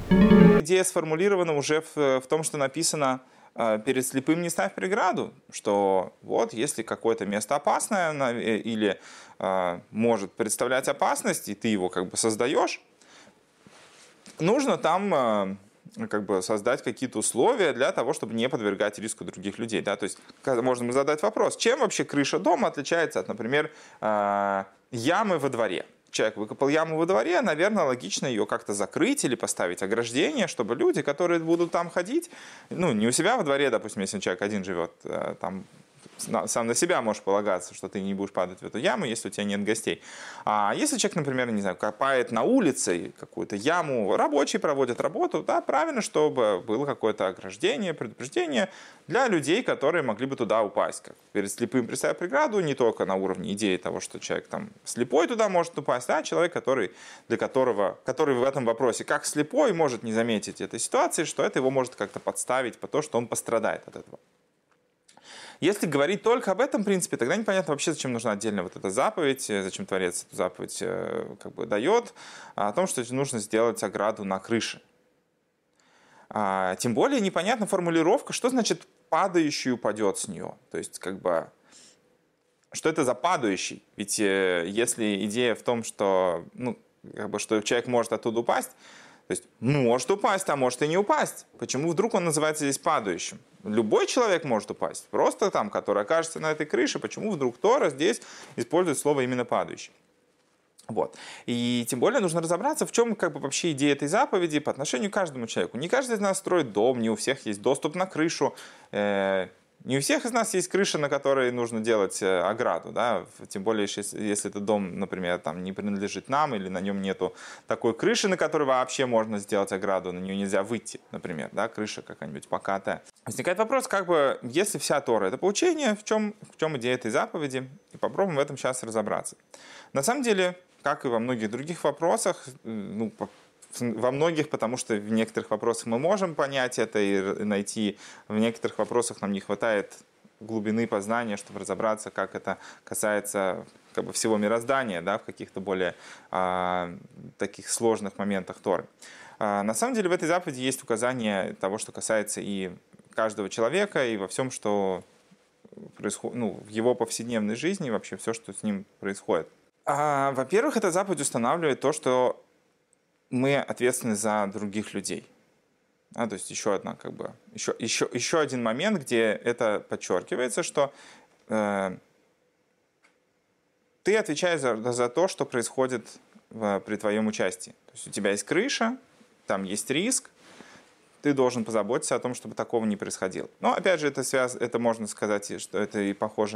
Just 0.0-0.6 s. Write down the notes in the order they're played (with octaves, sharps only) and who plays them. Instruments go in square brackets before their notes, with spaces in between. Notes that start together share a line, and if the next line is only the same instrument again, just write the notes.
[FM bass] F#3 [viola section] A3 C#4 G#4 D5
[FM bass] G#3
F#3
F3